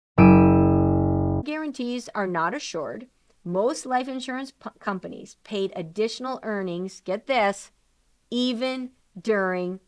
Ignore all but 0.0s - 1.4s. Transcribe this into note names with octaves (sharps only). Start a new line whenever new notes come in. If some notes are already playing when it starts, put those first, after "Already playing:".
F#1 E6 D7 D#7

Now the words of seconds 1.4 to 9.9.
guarantees are not assured, most life insurance p- companies paid additional earnings, get this, even during